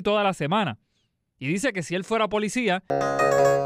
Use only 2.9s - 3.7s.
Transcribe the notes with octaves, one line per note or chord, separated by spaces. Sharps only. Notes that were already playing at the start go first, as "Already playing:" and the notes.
Already playing: C#2
G#3
C#2 D#5
C#5
C#3
C#5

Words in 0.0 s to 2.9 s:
toda la semana. Y dice que si él fuera policía,